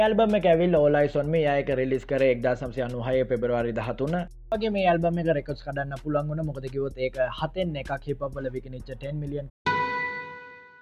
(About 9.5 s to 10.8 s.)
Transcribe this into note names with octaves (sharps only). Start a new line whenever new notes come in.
B4